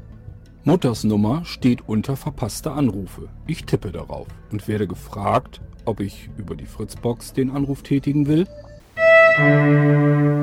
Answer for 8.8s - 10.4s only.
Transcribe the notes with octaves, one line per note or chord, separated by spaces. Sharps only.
E5
D3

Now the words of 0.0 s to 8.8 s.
Mutters Nummer steht unter verpasste Anrufe. Ich tippe darauf und werde gefragt, ob ich über die Fritzbox den Anruf tätigen will